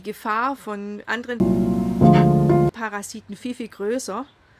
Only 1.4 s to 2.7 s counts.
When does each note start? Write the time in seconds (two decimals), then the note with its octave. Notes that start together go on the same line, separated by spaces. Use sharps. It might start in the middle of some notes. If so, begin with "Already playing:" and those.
Already playing: C2 A#2 F#3 F4
2.01 D2 D3 F3 G#3
2.49 F4